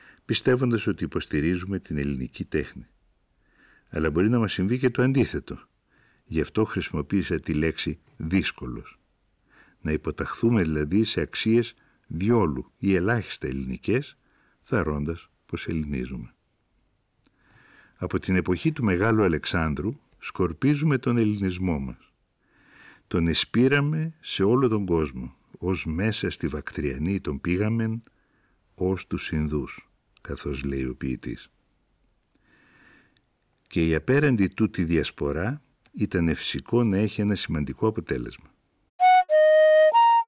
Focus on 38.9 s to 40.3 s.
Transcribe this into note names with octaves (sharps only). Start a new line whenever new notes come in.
F#5
D#5
A#5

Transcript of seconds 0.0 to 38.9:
πιστεύοντας ότι υποστηρίζουμε την ελληνική τέχνη. Αλλά μπορεί να μας συμβεί και το αντίθετο. Γι' αυτό χρησιμοποίησα τη λέξη δύσκολος. Να υποταχθούμε δηλαδή σε αξίες διόλου ή ελάχιστα ελληνικές, θαρώντας πως ελληνίζουμε. Από την εποχή του Μεγάλου Αλεξάνδρου σκορπίζουμε τον ελληνισμό μας. Τον εσπήραμε σε όλο τον κόσμο, ως μέσα στη Βακτριανή τον πήγαμεν, ως τους Ινδούς, καθώς λέει ο ποιητής. Και η απέραντη τούτη διασπορά ήταν φυσικό να έχει ένα σημαντικό αποτέλεσμα.